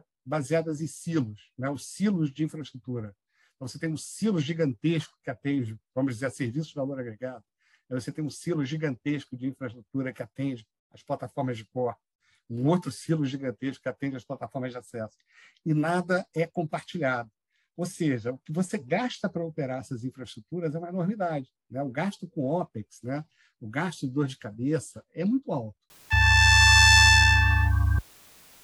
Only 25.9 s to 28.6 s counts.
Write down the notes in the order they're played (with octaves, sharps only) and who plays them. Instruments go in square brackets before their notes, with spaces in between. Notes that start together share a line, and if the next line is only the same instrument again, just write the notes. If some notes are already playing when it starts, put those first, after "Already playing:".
[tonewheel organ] C#2 G2 [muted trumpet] A5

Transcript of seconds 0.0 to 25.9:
baseadas em silos, né, os silos de infraestrutura. Então, você tem um silo gigantesco que atende, vamos dizer, serviços de valor agregado. Você tem um silo gigantesco de infraestrutura que atende as plataformas de core, um outro silo gigantesco que atende as plataformas de acesso. E nada é compartilhado. Ou seja, o que você gasta para operar essas infraestruturas é uma enormidade. Né? O gasto com OPEX, né? o gasto de dor de cabeça é muito alto.